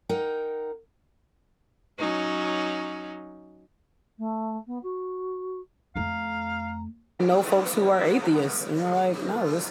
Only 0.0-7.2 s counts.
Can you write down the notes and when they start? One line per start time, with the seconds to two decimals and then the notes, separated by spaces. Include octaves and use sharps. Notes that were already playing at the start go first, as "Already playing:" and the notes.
0.09 D#4 A#4 F#5 G5
1.99 F#3 C#4 D#4
4.18 A3
4.66 B3
4.82 F#4
5.95 F2 A3 F5 A#5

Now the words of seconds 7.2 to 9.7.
know folks who are atheists, and they're like, no, this